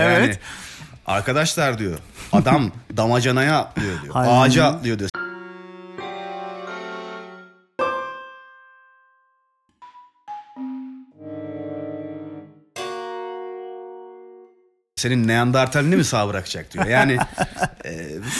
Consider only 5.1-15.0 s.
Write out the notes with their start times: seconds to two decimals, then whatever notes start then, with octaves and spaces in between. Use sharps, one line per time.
5.15 F#3 F4 F6
5.98 F4 G4 D5 F#5 G5 G6
6.67 A3 C4 F6
7.79 C5 D6
9.82 B5
10.28 G#5
10.56 C4
11.12 G#2 D3 D#3
12.76 A#3 F#4